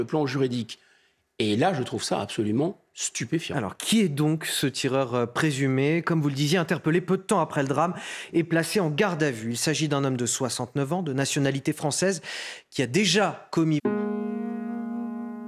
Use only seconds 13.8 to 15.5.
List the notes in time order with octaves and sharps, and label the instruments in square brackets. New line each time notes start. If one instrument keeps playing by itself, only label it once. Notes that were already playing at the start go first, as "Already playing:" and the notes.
[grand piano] G#3 [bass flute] A#3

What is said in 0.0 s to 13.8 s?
le plan juridique. Et là, je trouve ça absolument stupéfiant. Alors, qui est donc ce tireur euh, présumé Comme vous le disiez, interpellé peu de temps après le drame et placé en garde à vue? Il s'agit d'un homme de 69 ans, de nationalité française, qui a déjà commis,